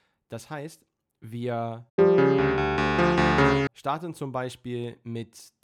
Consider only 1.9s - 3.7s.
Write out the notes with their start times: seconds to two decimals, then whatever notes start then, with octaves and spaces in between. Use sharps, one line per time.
1.98 F3 G3
2.18 C#3
2.38 D2
2.58 D2
2.78 D2
2.99 F3
3.18 D2
3.38 C#3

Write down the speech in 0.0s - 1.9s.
Das heißt, wir